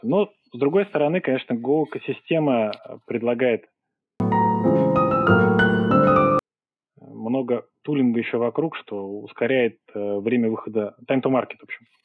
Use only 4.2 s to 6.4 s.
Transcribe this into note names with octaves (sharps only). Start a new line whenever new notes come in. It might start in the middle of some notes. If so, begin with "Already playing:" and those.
Already playing: A2 F#3 B3
A#5
C#3 E3 G#3 C4
D#6
E6
A2 F#3 A#3 F6
F#6
D3 G3 C4 E6
D#6
D6